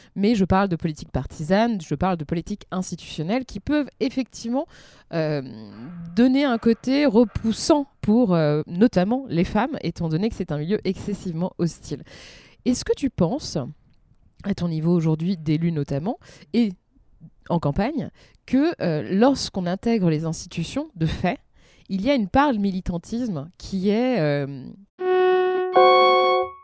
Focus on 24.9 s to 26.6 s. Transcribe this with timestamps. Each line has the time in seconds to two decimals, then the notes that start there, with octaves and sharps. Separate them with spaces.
25.03 F#4
25.76 F#4 C5 F#5 C#6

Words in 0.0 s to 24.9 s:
Mais je parle de politique partisane, je parle de politique institutionnelle qui peuvent effectivement euh, donner un côté repoussant pour notamment les femmes, étant donné que c'est un milieu excessivement hostile. Est-ce que tu penses, à ton niveau aujourd'hui d'élu notamment, et en campagne, que euh, lorsqu'on intègre les institutions, de fait, il y a une part de militantisme qui est euh,